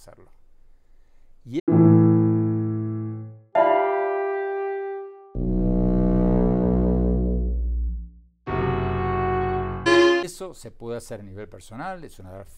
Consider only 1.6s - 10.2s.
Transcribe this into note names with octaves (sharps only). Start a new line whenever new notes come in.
A2 E3
F4 G4 D5 E5 F5 A5 B5
D#1 B1
A#1
F#1 C3 F#4
C#3 F4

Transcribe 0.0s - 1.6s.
hacerlo. Y